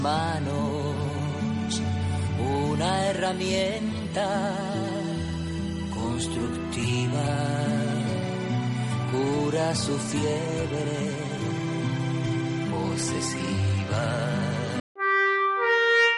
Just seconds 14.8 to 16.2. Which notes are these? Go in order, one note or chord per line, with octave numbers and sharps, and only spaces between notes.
G4
A#4